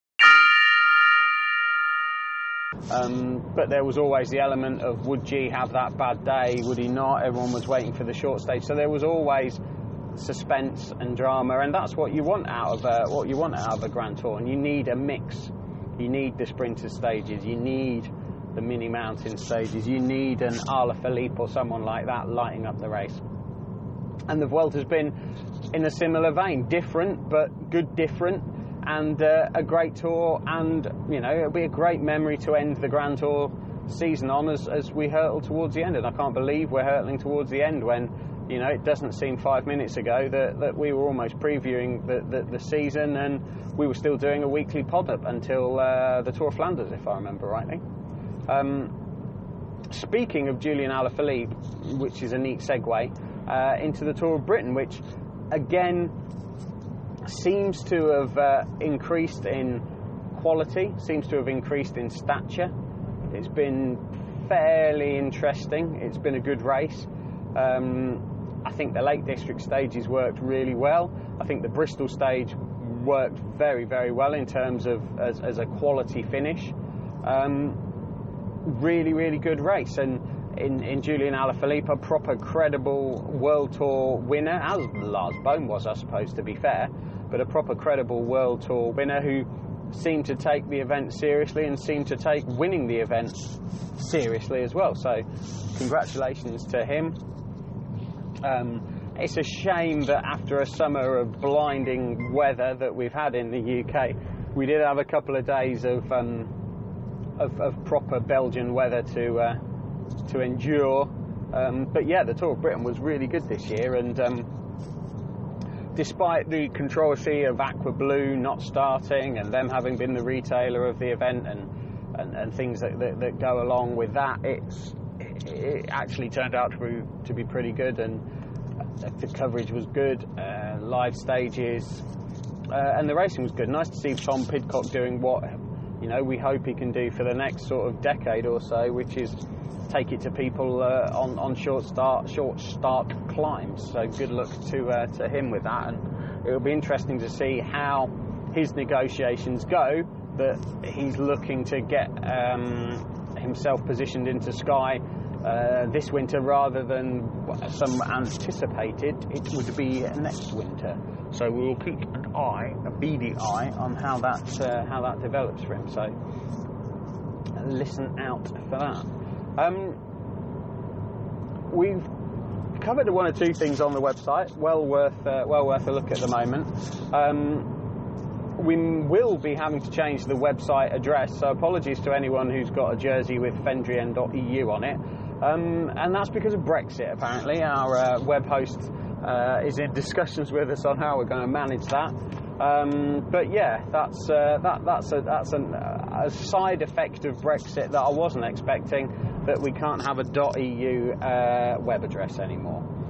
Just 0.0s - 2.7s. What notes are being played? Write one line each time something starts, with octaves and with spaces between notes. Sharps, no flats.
D#6 F6 A6 A#6 D7 F7